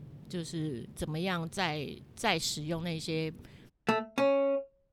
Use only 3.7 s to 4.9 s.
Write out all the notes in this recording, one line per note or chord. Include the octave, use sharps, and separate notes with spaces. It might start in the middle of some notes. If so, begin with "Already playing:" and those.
A3
C#4